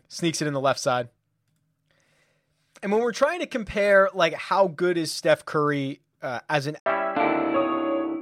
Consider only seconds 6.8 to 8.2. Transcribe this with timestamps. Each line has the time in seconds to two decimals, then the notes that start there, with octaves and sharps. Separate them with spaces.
6.86 G3 C#4 E4 E5
7.16 D#2 D3 D4 E4 F5 A5
7.54 C#5 D#6